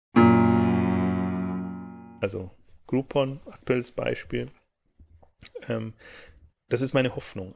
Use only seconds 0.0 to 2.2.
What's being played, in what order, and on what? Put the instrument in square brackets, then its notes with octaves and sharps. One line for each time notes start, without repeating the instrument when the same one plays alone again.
[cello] F#2 [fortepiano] A#2